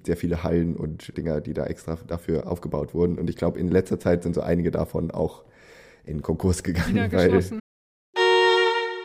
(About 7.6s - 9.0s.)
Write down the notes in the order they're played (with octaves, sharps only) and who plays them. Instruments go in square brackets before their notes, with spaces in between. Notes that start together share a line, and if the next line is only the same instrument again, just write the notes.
[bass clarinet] F#4 [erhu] A#4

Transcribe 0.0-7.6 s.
sehr viele Hallen und Dinger, die da extra dafür aufgebaut wurden und ich glaube, in letzter Zeit sind so einige davon auch in Konkurs gegangen, weil,